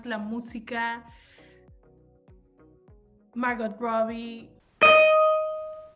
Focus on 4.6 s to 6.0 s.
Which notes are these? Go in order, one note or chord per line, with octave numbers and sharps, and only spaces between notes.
D#5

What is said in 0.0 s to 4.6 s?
la música, Margot Robbie,